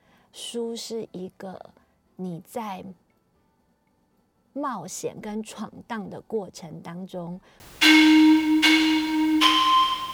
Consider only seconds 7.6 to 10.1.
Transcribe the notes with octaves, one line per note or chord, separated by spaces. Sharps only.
D#4
D#4
C6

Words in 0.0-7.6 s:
书是一个你在冒险跟闯荡的过程当中